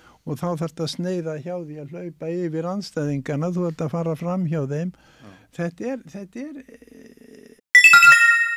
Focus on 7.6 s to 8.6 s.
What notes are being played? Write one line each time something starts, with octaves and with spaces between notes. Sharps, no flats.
B6
E7
F6
E7
A#6